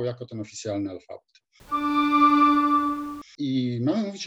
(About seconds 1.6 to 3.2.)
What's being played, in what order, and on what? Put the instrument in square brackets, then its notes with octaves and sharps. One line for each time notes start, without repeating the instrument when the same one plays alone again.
[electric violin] D4 [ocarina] D6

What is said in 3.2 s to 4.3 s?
I mamy mówić